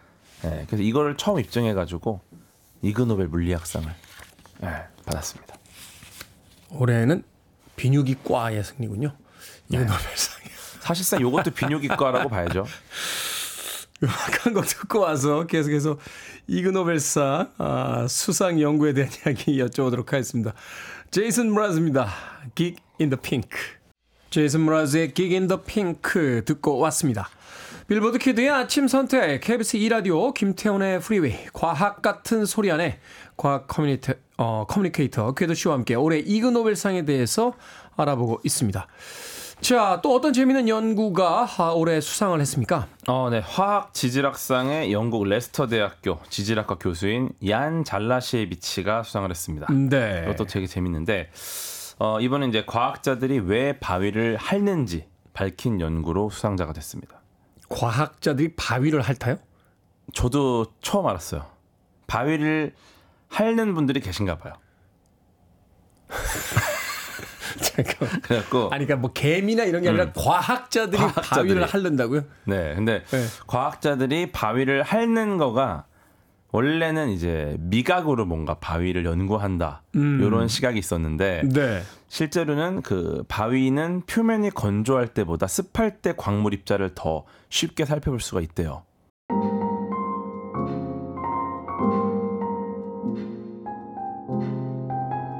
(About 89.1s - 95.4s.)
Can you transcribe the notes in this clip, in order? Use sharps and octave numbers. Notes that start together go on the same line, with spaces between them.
G#2 G3 A#3 A#5
A#5
C6
F2 C#3 G#3 C#6
C6
A#5
C6
C#6
G#2 G3 A#3 C6
A#5
A#2 G#3
G#5
G5
C3 F3 G#3
G5
G#5